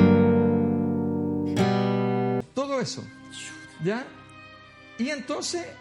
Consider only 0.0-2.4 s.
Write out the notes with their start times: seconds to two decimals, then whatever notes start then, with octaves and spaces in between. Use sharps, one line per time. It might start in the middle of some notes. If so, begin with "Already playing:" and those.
Already playing: G2 D3 F#3 A#3
1.56 B2 G3 B3